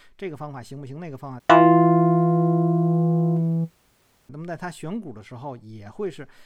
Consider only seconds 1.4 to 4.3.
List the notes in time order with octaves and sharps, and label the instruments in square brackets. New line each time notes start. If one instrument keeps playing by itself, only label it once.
[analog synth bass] E3 [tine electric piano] F4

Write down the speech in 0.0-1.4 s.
这个方法行不行，那个方法。